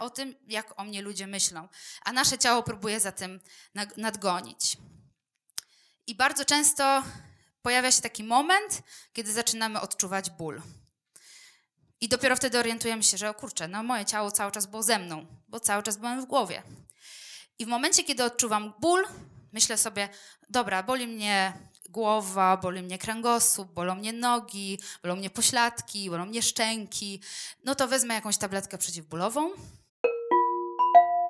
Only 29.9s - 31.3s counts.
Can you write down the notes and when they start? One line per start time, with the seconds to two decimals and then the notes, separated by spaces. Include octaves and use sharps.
30.04 A#4
30.31 F4
30.79 B5
30.95 F5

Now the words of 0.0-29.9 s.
o tym, jak o mnie ludzie myślą. A nasze ciało próbuje za tym nadgonić. I bardzo często pojawia się taki moment, kiedy zaczynamy odczuwać ból. I dopiero wtedy orientujemy się, że o kurczę, no moje ciało cały czas było ze mną, bo cały czas byłem w głowie. I w momencie, kiedy odczuwam ból, myślę sobie, dobra, boli mnie głowa, boli mnie kręgosłup, bolą mnie nogi, bolą mnie pośladki, bolą mnie szczęki, no to wezmę jakąś tabletkę przeciwbólową